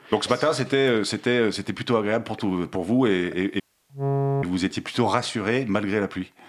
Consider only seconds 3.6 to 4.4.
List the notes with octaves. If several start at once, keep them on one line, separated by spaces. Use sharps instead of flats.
C#3